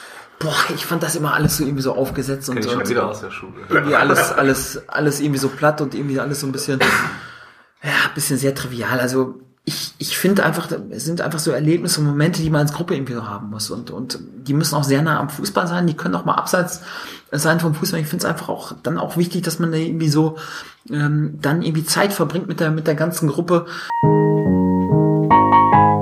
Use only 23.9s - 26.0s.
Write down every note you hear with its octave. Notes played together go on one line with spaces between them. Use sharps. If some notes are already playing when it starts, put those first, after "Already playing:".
Already playing: A#5
D#3 G#3
F#2
D#3 G#3
G#1 A#5 C#6
A#5 C#6
G#2 D#3 G#5 B5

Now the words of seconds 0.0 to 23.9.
boah, ich fand das immer alles so irgendwie so aufgesetzt und, und wieder aus der Schule. irgendwie alles, alles, alles irgendwie so platt und irgendwie alles so ein bisschen, ja, ein bisschen sehr trivial. Also ich, ich finde einfach, es sind einfach so Erlebnisse und Momente, die man als Gruppe irgendwie so haben muss. Und, und die müssen auch sehr nah am Fußball sein, die können auch mal abseits sein vom Fußball. Ich finde es einfach auch dann auch wichtig, dass man da irgendwie so ähm, dann irgendwie Zeit verbringt mit der, mit der ganzen Gruppe.